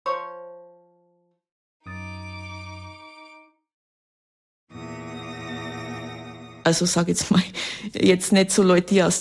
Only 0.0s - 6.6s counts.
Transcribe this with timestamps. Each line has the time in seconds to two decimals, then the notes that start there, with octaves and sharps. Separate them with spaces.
0.06 F3 C5 C#5
1.86 F#2 D#4 D6 D#6 A6
4.71 E2 A#2 D#6 A#6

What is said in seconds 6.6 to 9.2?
also sage jetzt mal, jetzt nicht so Leute, die aus